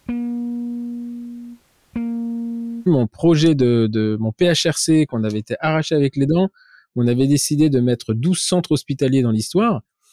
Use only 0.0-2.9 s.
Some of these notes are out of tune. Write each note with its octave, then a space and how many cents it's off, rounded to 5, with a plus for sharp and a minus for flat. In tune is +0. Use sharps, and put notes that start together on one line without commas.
A#3 +45
A#3 +0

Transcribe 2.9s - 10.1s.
mon projet de, de mon PHRC qu'on avait été arraché avec les dents. On avait décidé de mettre 12 centres hospitaliers dans l'histoire.